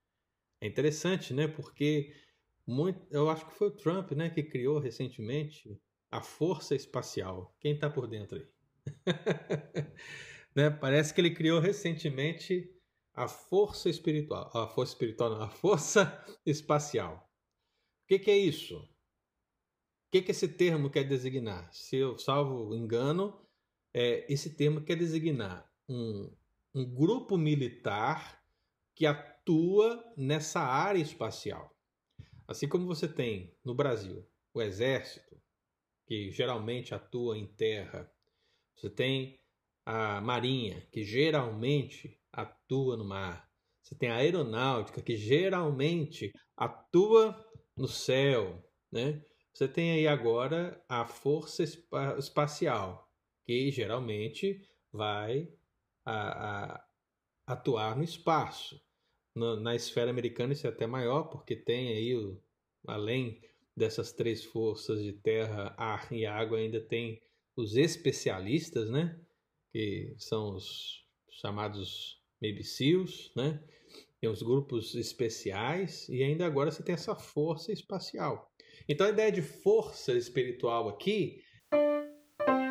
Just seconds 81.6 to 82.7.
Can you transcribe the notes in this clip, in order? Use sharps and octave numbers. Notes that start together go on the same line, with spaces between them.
D4 D5
D5
C4 C5